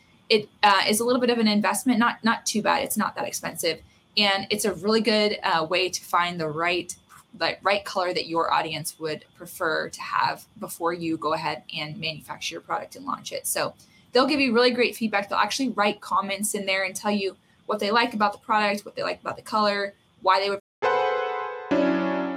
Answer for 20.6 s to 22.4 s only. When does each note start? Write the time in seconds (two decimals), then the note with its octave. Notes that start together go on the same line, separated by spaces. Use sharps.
20.82 G#4 A4 B4 C5 F#5
21.71 F#3 C#4 D4 E4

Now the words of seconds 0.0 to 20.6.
it uh, is a little bit of an investment, not not too bad. It's not that expensive, and it's a really good uh, way to find the right the right color that your audience would prefer to have before you go ahead and manufacture your product and launch it. So they'll give you really great feedback. They'll actually write comments in there and tell you what they like about the product, what they like about the color, why they would